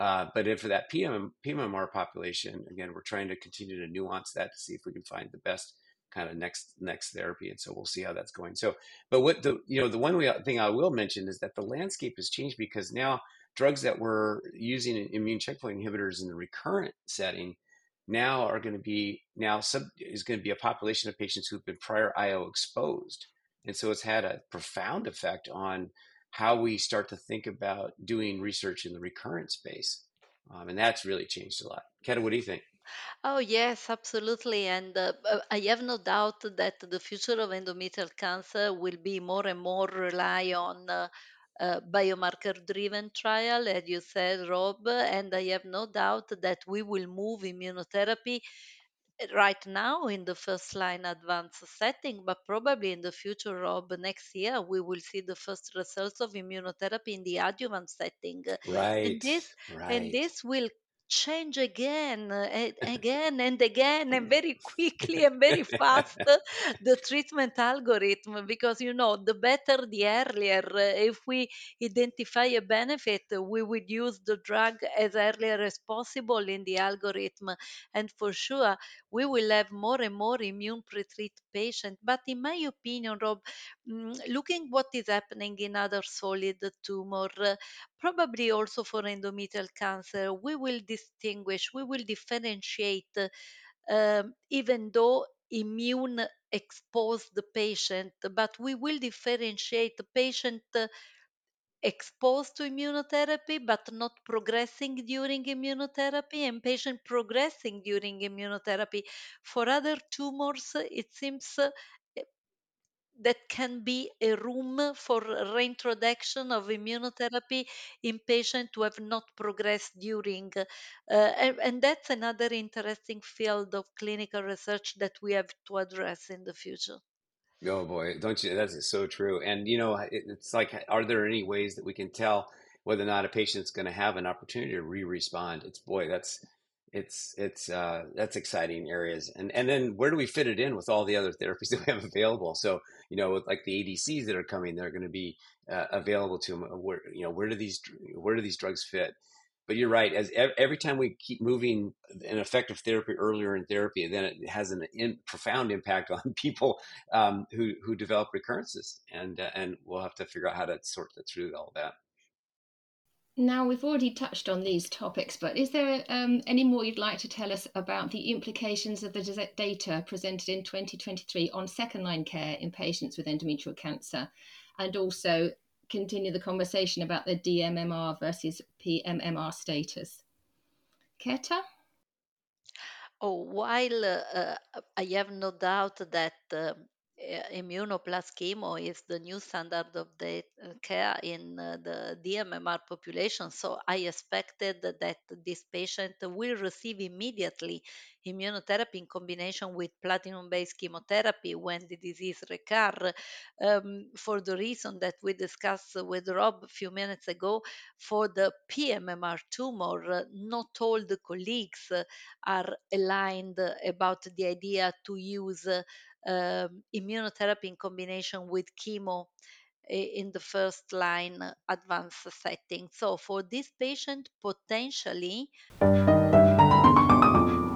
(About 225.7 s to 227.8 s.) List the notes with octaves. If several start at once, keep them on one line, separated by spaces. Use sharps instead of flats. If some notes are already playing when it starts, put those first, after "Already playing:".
G2 D5
D#3 D#5
G2 E5
D3 A#5
B5
E2 C6
C#6
B2 D6
D#6
F2 D6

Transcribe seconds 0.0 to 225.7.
uh, but if for that PM, PMMR population, again, we're trying to continue to nuance that to see if we can find the best kind of next next therapy, and so we'll see how that's going. So, but what the you know the one thing I will mention is that the landscape has changed because now drugs that were using immune checkpoint inhibitors in the recurrent setting now are going to be now sub, is going to be a population of patients who've been prior IO exposed, and so it's had a profound effect on how we start to think about doing research in the recurrent space, um, and that's really changed a lot. Ketta, what do you think? Oh, yes, absolutely. And uh, uh, I have no doubt that the future of endometrial cancer will be more and more rely on uh, uh, biomarker driven trial, as you said, Rob. And I have no doubt that we will move immunotherapy right now in the first line advanced setting, but probably in the future, Rob, next year, we will see the first results of immunotherapy in the adjuvant setting. Right, And this right. and this will change again uh, again and again and very quickly and very fast the treatment algorithm because you know the better the earlier uh, if we identify a benefit we would use the drug as earlier as possible in the algorithm. And for sure we will have more and more immune pretreat patients but in my opinion rob looking what is happening in other solid tumor uh, probably also for endometrial cancer we will distinguish, we will differentiate, um, even though immune exposed patient, but we will differentiate the patient exposed to immunotherapy but not progressing during immunotherapy and patient progressing during immunotherapy. For other tumors it seems uh, that can be a room for reintroduction of immunotherapy in patients who have not progressed during. Uh, and, and that's another interesting field of clinical research that we have to address in the future. Oh boy, don't you? That's so true. And you know, it, it's like, are there any ways that we can tell whether or not a patient's going to have an opportunity to re-respond? It's boy, that's it's it's uh, that's exciting areas. And and then where do we fit it in with all the other therapies that we have available? So you know, with like the ADCs that are coming, they're going to be uh, available to them. Where you know, where do these where do these drugs fit? But you're right. As every time we keep moving an effective therapy earlier in therapy, then it has an in, profound impact on people um, who who develop recurrences, and uh, and we'll have to figure out how to sort through all that. Now, we've already touched on these topics, but is there um, any more you'd like to tell us about the implications of the data presented in 2023 on second line care in patients with endometrial cancer and also continue the conversation about the DMMR versus PMMR status? Ketta? Oh, while uh, I have no doubt that uh, immunoplus chemo is the new standard of the uh, care in uh, the DMMR population. So I expected that this patient will receive immediately immunotherapy in combination with platinum-based chemotherapy when the disease recur. Um, for the reason that we discussed with Rob a few minutes ago, for the PMMR tumor, uh, not all the colleagues are aligned about the idea to use um, immunotherapy in combination with chemo in the first line advanced setting. So for this patient, potentially,